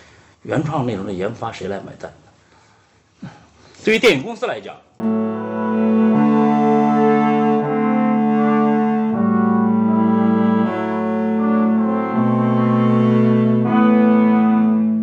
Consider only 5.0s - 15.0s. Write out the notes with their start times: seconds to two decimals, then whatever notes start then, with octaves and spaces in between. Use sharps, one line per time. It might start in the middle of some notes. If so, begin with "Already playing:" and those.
Already playing: A2 F#3 A3
5.35 B4
6.11 D3 A3
6.85 A4
7.61 D3 A3 C4
8.37 D4
9.11 A2 G3 F#4
9.88 E4
10.62 A2 F#3 A3
11.38 D4
11.76 C4
12.13 B2 A3
13.63 A2 E3 A3 B3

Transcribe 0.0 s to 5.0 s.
原创内容的研发谁来买单？对于电影公司来讲，